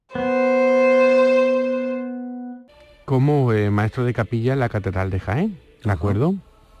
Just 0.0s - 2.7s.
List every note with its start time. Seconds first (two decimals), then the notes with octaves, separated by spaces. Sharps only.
0.15 B3 C5